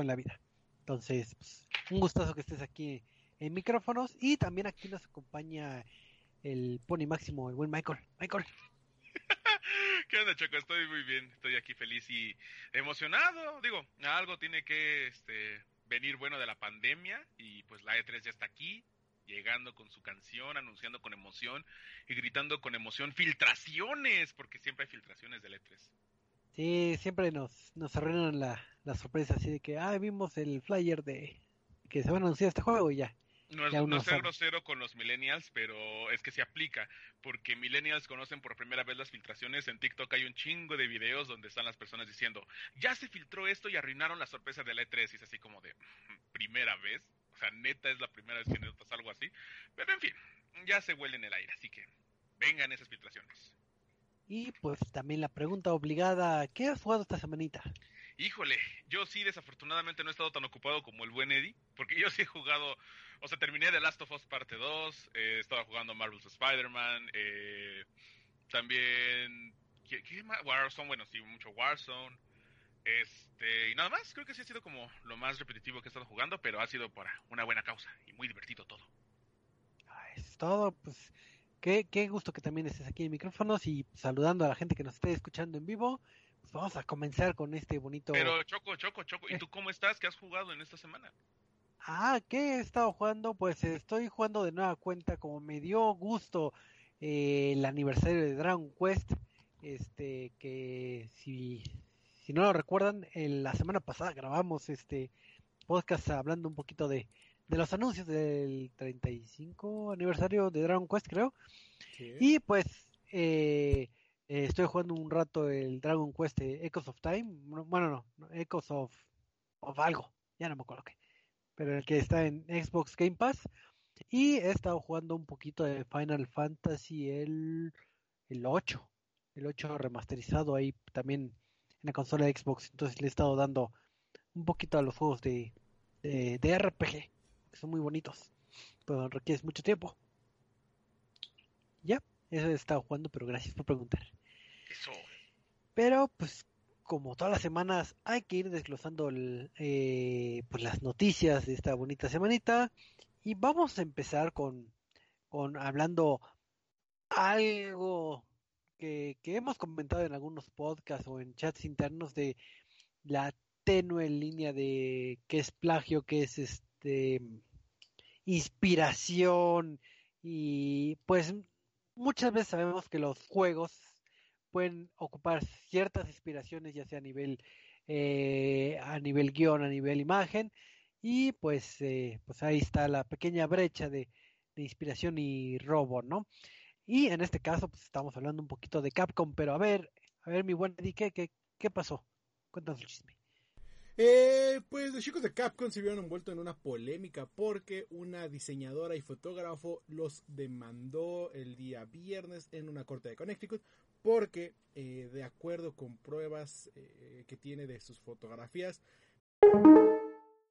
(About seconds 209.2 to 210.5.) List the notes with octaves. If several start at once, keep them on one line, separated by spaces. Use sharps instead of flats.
G#4
G#3
D#4
A4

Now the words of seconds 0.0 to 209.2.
en la vida. Entonces, pues, un gustazo que estés aquí en micrófonos y también aquí nos acompaña el Pony Máximo, el buen Michael. Michael. ¿Qué onda, Choco? Estoy muy bien, estoy aquí feliz y emocionado. Digo, algo tiene que este, venir bueno de la pandemia y pues la E3 ya está aquí, llegando con su canción, anunciando con emoción y gritando con emoción filtraciones, porque siempre hay filtraciones del E3. Sí, siempre nos, nos arruinan la, la sorpresa así de que, ah, vimos el flyer de que se va a anunciar este juego y ya. No es, no ser grosero con los millennials, pero es que se aplica, porque millennials conocen por primera vez las filtraciones. En TikTok hay un chingo de videos donde están las personas diciendo, ya se filtró esto y arruinaron la sorpresa del E3. Y es así como de, primera vez. O sea, neta es la primera vez que notas algo así. Pero en fin, ya se huele en el aire, así que vengan esas filtraciones. Y pues también la pregunta obligada, ¿qué has jugado esta semanita? Híjole, yo sí desafortunadamente no he estado tan ocupado como el buen Eddie, porque yo sí he jugado, o sea, terminé The Last of Us parte 2, eh, estaba jugando Marvel's Spider-Man, eh, también, ¿qué, ¿qué, más? Warzone, bueno, sí, mucho Warzone, este, y nada más, creo que sí ha sido como lo más repetitivo que he estado jugando, pero ha sido para una buena causa y muy divertido todo. Ah, es todo, pues Qué, qué, gusto que también estés aquí en micrófonos y saludando a la gente que nos esté escuchando en vivo. Pues vamos a comenzar con este bonito. Pero Choco, Choco, Choco, ¿y tú cómo estás? ¿Qué has jugado en esta semana? Ah, ¿qué he estado jugando? Pues estoy jugando de nueva cuenta, como me dio gusto eh, el aniversario de Dragon Quest. Este, que si, si no lo recuerdan, en la semana pasada grabamos este podcast hablando un poquito de, de los anuncios del 35 aniversario de Dragon Quest, creo. Sí. Y pues eh, eh, estoy jugando un rato el Dragon Quest Echoes of Time. Bueno, no, no, Echoes of, of algo, ya no me acuerdo qué. Pero el que está en Xbox Game Pass. Y he estado jugando un poquito de Final Fantasy el, el 8. El 8 remasterizado ahí también en la consola de Xbox. Entonces le he estado dando un poquito a los juegos de, de, de RPG que son muy bonitos, pero requieres mucho tiempo. Ya, eso he estado jugando, pero gracias por preguntar. Eso. Pero, pues, como todas las semanas, hay que ir desglosando el, eh, pues, las noticias de esta bonita semanita. Y vamos a empezar con, con hablando algo que, hemos comentado en algunos podcasts o en chats internos de la tenue línea de qué es plagio, qué es este inspiración. Y pues muchas veces sabemos que los juegos pueden ocupar ciertas inspiraciones ya sea a nivel eh, a nivel guion a nivel imagen. Y pues eh, pues ahí está la pequeña brecha de, inspiración y robo no y en este caso pues estamos hablando un poquito de Capcom pero a ver a ver mi buen Eddie ¿qué, qué, qué pasó cuéntanos el chisme. Eh, pues los chicos de Capcom se vieron envueltos en una polémica porque una diseñadora y fotógrafo los demandó el día viernes en una corte de Connecticut porque eh, de acuerdo con pruebas eh, que tiene de sus fotografías,